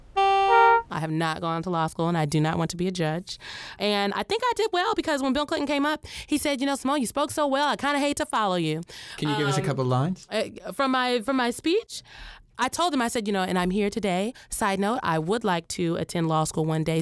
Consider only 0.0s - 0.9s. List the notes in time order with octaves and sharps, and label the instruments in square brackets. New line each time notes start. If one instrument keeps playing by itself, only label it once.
[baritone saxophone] G4
[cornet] A#4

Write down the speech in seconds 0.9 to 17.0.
I have not gone to law school, and I do not want to be a judge. And I think I did well because when Bill Clinton came up, he said, "You know, Symone, you spoke so well. I kind of hate to follow you." Can you give us a couple lines? Uh, from my from my speech. I told him, I said, you know, and I'm here today. Side note, I would like to attend law school one day.